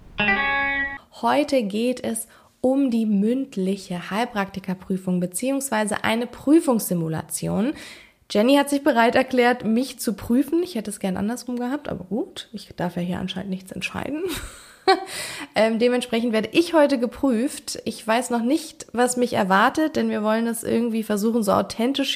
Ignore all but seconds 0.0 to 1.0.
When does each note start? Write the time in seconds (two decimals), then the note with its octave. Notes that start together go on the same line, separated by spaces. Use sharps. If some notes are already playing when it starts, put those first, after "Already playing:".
0.20 G#3
0.28 G4
0.36 C#4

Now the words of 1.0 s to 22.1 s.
heute geht es um die mündliche Heilpraktikerprüfung beziehungsweise eine Prüfungssimulation. Jenny hat sich bereit erklärt, mich zu prüfen. Ich hätte es gern andersrum gehabt, aber gut, ich darf ja hier anscheinend nichts entscheiden. ähm, dementsprechend werde ich heute geprüft. Ich weiß noch nicht, was mich erwartet, denn wir wollen es irgendwie versuchen, so authentisch